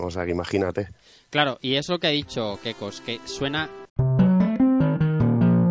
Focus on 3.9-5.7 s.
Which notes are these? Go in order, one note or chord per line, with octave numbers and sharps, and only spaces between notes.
C3
F#3
A3
C4
D#3
D#3
A#2
F3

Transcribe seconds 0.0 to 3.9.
o sea que imagínate. Claro, y es lo que ha dicho Kekos, que suena